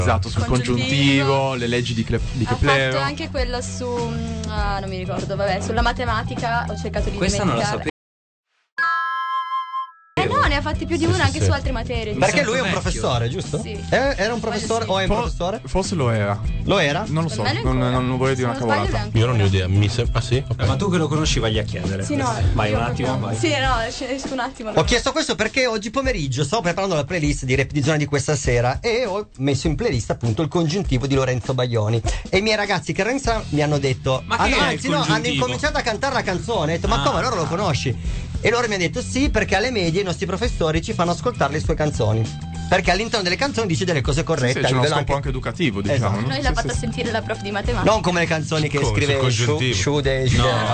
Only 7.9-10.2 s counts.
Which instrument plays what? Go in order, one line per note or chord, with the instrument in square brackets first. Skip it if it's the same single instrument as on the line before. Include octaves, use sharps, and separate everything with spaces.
[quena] C6 [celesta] E6 G#6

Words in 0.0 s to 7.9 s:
esatto, sul Congiuntivo. congiuntivo, le leggi di, Cle- di Ha Keplero. fatto anche quello su. Ah, non mi ricordo, vabbè, sulla matematica ho cercato di Questa non la dimenticare.